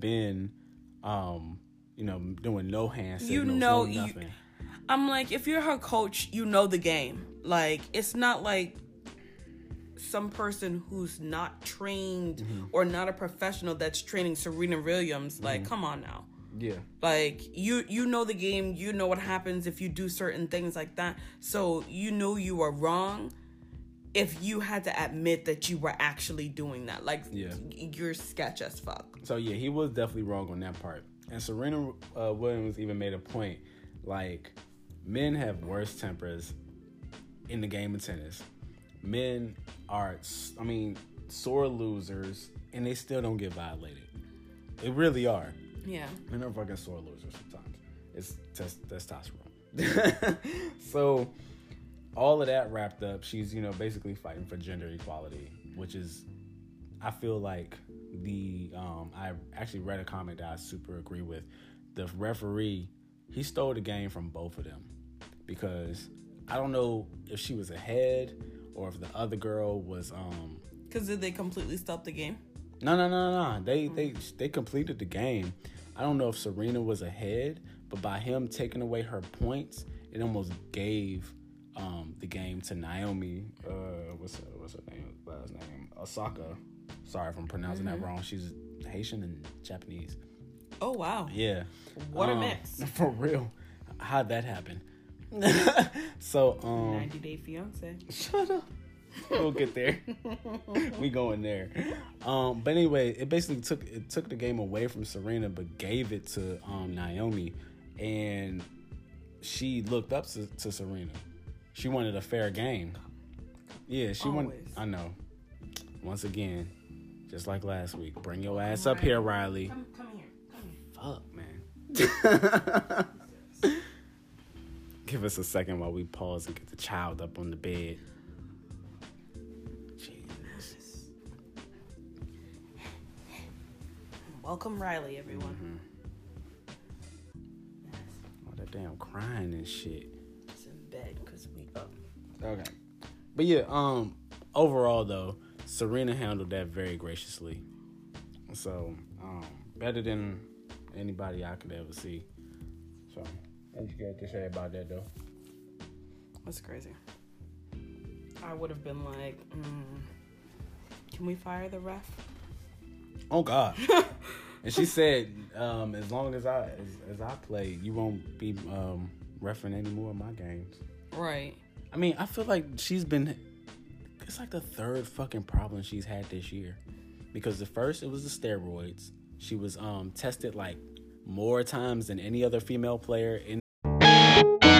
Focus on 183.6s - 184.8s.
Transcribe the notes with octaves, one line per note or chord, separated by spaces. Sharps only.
D2
D#2 D#3 A3 G#5
G#4
F2 D3 B3 D#4 F#5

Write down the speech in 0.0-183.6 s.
been, um, you know, doing no hand You know, no you- I'm like, if you're her coach, you know the game. Like, it's not like some person who's not trained Mm-hmm. or not a professional that's training Serena Williams. Like, come on now. yeah, Like you you know the game, you know what happens if you do certain things like that. So you know you are wrong if you had to admit that you were actually doing that. Like Yeah. you're sketch as fuck. So yeah, he was definitely wrong on that part. And Serena uh, Williams even made a point, like men have worse tempers in the game of tennis. Men are, I mean, sore losers, and they still don't get violated. They really are. Yeah. Men are fucking sore losers sometimes. It's tes- testosterone. so all of that wrapped up, she's you know basically fighting for gender equality, which is I feel like the um I actually read a comment that I super agree with. The referee he stole the game from both of them because I don't know if she was ahead or if the other girl was um Cause did they completely stop the game? no, no, no, no. They they they completed the game. I don't know if Serena was ahead, but by him taking away her points, it almost gave um, the game to Naomi. Uh, what's her, what's her name? Last name Osaka. Sorry if I'm pronouncing that wrong. She's Haitian and Japanese. Oh wow. Yeah. What a Um, mix. For real. How'd that happen? so um 90 Day Fiance. Shut up. We'll get there. we going there. Um, but anyway, it basically took it took the game away from Serena, but gave it to um, Naomi, and she looked up to, to Serena. She wanted a fair game. Yeah, she wanted. Always. I know. Once again, just like last week, bring your ass up here, Riley. Come, come here. Come here. Fuck, man. Give us a second while we pause and get the child up on the bed. Jesus. Welcome Riley, everyone. All that damn crying and shit. It's in bed because we up. Okay. But yeah, um, overall though, Serena handled that very graciously. So, um, better than anybody I could ever see. So, what you got to say about that though? That's crazy. I would have been like, mm, can we fire the ref? Oh God. and she said, um, as long as I as, as I play, you won't be um refereeing any more of my games. Right. I mean, I feel like she's been it's like the third fucking problem she's had this year. Because the first it was the steroids. She was um tested like more times than any other female player in